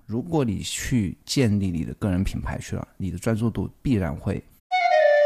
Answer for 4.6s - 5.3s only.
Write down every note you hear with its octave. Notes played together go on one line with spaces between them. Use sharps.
F#5
F5
D#5
D5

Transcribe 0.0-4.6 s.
如果你去建立你的个人品牌去了，你的专注度必然会